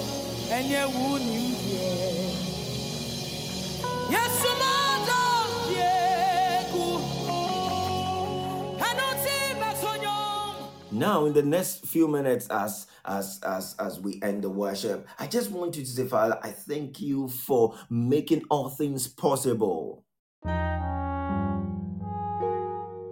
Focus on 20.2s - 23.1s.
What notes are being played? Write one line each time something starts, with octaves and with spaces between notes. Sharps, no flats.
E2 F3 D#4 G5
C#4
G2 F3 G3
G2 G#4
F#4 A#4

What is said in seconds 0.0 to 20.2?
enye wu ni ye. Now, in the next few minutes, as as as as we end the worship, I just want you to say, Father, I thank you for making all things possible